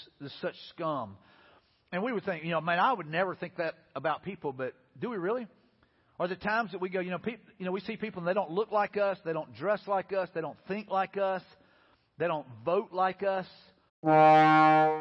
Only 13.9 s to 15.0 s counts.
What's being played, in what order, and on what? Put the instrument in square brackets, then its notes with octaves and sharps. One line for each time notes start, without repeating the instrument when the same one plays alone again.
[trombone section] D#3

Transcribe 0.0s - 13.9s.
this such scum. And we would think, you know, man, I would never think that about people, but do we really? Are there times that we go, you know, people, you know, we see people and they don't look like us, they don't dress like us, they don't think like us, they don't vote like us,